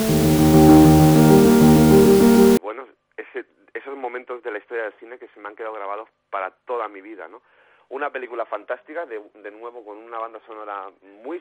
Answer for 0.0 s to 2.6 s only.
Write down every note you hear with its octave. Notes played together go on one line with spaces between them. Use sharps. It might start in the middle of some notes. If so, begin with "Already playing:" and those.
Already playing: A3
D#2
D#2
D#2
D#2
D#3
D#2
D#2
A#3
G3
A#3
D#2
A#3
G3
G3
A#3
G3